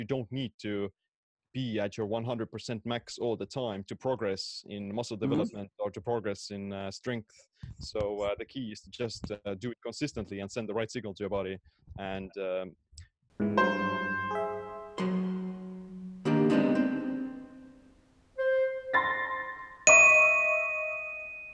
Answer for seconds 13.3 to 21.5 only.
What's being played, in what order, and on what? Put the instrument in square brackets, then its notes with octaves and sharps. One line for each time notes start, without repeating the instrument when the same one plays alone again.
[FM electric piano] G#2 E3
[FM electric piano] G2 F#3 [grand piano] C5
[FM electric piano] G#4 E5
[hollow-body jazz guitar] F#3 C6
D#3 A#3 D4 G4
G#3 B3 C4 D4 D#4
C4
[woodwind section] C5
[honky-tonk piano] C6 A6 A#6
[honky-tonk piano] D#5 E5 C#6 [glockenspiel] D#7